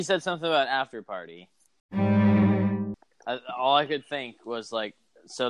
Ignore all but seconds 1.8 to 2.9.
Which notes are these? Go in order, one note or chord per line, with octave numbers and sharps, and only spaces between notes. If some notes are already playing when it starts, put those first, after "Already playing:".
G#2 G3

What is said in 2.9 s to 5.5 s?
I, all I could think was like, so